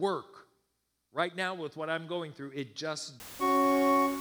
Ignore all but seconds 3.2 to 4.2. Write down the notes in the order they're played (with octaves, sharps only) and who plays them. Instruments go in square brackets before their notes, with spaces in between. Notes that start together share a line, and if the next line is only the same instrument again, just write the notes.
[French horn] C#4 [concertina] F#4 C#6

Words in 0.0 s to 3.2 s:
work. Right now, with what I'm going through, it just